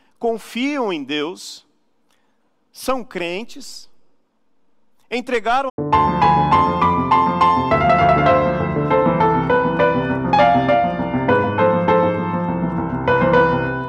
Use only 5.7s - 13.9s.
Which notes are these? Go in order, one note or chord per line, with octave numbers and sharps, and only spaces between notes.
D3
D2 A5 C6
F3
D2 G#5 B5
D3
F2 A5 C6
F3
F2 B5 D6
C3
F2 A5 C6
F3
F2 A5 C6
C3
D2 E5
F5
F3 E5
D2 F5
E5
D3 F5
D2 C5 E5
F3
D2
D3
C2 A4 C5
E3
C2 A4
C3
C2 B4
E3
C2 B4 D5
C3
C2
F3
G#5
C2 D5 F5
C3
C2 D5 F5
F3
C2
C3
G#2 B4
G#2
F3 A4 C5
F3
G#2 A4 C5
G#2
F3
F3
C2
E3
C2
C3
C2 B4
E3 C5
C2 B4
C3